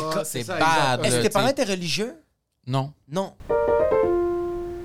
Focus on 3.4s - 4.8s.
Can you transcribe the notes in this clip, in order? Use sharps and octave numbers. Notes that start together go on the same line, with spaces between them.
A#4 D5
A#4 D5
C5 D#5
A4 C5
F4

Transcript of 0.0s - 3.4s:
c'est bad. Est-ce que tes parents étaient religieux? Non. Non.